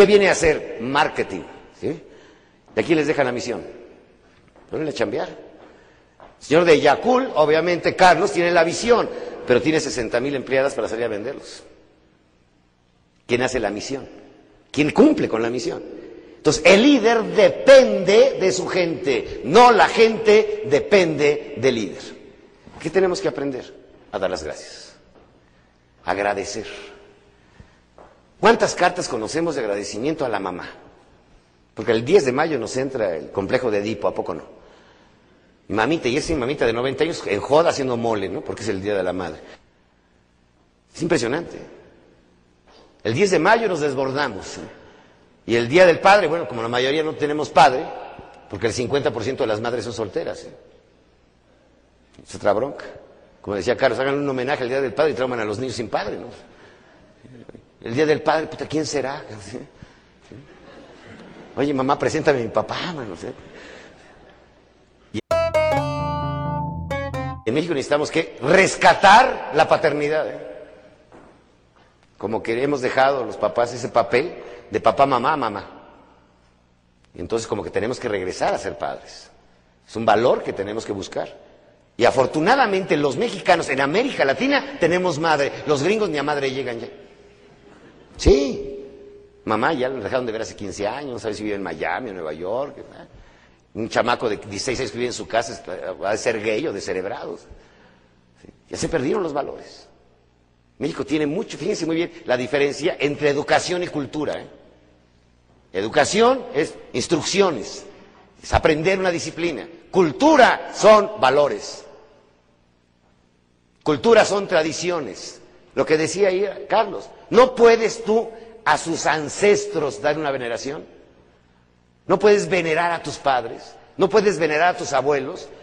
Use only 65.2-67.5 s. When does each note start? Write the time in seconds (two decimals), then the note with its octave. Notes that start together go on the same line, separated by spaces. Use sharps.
65.31 F1 E4
65.54 F1 D#4
65.72 C#4
65.76 C#3 D4
65.99 E2
66.22 C#3
66.45 E2
66.68 F1
66.90 F1 C#4
67.13 C#3 C4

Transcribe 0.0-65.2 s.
viene a hacer? Marketing, ¿sí? De aquí les deja la misión. Ponle a chambear. señor de Yacul, obviamente, Carlos, tiene la visión, pero tiene 60 mil empleadas para salir a venderlos. ¿Quién hace la misión? ¿Quién cumple con la misión? Entonces, el líder depende de su gente, no la gente depende del líder. ¿Qué tenemos que aprender? A dar las gracias. Agradecer. ¿Cuántas cartas conocemos de agradecimiento a la mamá? Porque el 10 de mayo nos entra el complejo de Edipo, ¿a poco no? Mamita, y esa mamita de 90 años en joda haciendo mole, ¿no? Porque es el Día de la Madre. Es impresionante. El 10 de mayo nos desbordamos. ¿eh? Y el Día del Padre, bueno, como la mayoría no tenemos padre, porque el 50% de las madres son solteras. ¿eh? Es otra bronca. Como decía Carlos, hagan un homenaje al Día del Padre y trauman a los niños sin padre. ¿no? El Día del Padre, puta, ¿quién será? Oye, mamá, preséntame a mi papá, mano. Y